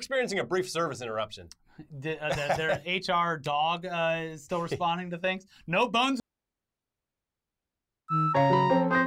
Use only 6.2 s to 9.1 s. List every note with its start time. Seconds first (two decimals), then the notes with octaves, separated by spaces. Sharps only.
8.10 D#3 E6
8.34 C#3 C#4 C#5 F5 A#5 C#6
8.50 F#3 B5
8.70 F3 C4 A4
8.91 C4 C5 D#6 A#6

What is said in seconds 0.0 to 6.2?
experiencing a brief service interruption. The, uh, the, their HR dog uh, is still responding to things. No bones